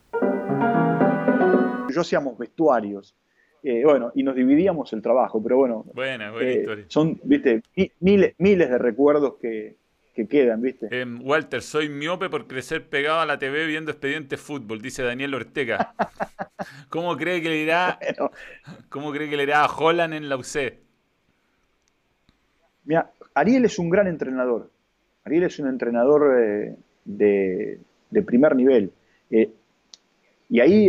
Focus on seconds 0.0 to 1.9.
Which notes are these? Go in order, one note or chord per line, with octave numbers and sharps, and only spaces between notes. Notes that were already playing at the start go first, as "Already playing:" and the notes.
A#4
G3 B3 G4
C#3
A#3 A#4
E3
G3 B3 G4
B3
F#3 F#4
B3